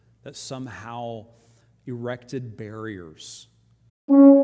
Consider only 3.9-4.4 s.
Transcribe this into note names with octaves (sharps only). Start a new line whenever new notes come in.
C#4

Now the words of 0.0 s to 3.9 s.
that somehow erected barriers.